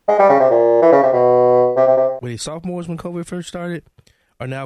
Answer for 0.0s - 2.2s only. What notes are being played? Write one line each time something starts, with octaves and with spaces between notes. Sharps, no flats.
G#3
G3
C#3
C3
A#2
E3
C#3
C3
B2
C3
C3
C3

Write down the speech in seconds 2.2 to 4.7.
were they sophomores when COVID first started, are now